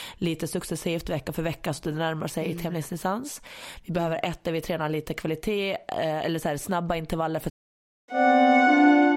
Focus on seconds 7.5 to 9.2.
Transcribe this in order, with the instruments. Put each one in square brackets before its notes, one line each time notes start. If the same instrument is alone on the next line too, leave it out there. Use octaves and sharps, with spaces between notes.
[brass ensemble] B3 C4 D5 [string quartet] F#5
[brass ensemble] D4 F4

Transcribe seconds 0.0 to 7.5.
lite successivt vecka för vecka så det närmar sig mm. tävlingsdistans. Vi behöver ett där vi tränar lite kvalitet eh, eller så här, snabba intervaller för